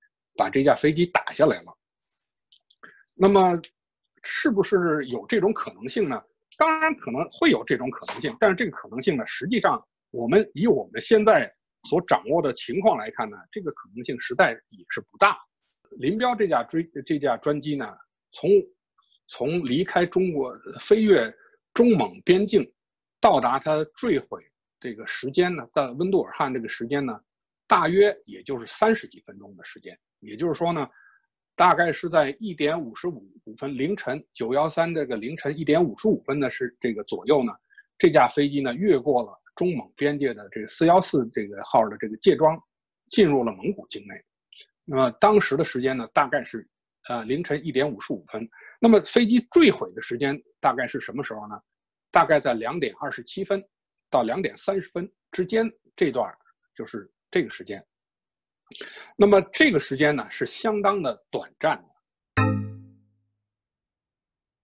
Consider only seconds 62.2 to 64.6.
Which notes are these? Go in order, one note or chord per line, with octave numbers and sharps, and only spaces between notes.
G#2 C4 A4 D#6 E6 A#6